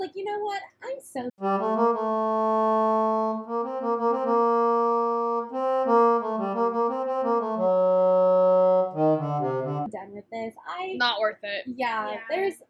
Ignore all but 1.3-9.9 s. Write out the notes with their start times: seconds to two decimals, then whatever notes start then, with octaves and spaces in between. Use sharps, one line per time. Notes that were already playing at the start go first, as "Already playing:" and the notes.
1.41 G3
1.59 A3
1.75 A#3
1.93 A3
3.46 A#3
3.63 C4
3.81 A#3
3.98 A#3
4.11 C4
4.24 A#3
5.52 C4
5.86 A#3
6.20 A3
6.37 G3
6.54 A#3
6.72 A#3
6.89 C4
7.06 C4
7.23 A#3
7.39 A3
7.57 F#3
8.93 D#3
9.17 D3
9.39 C3
9.62 D3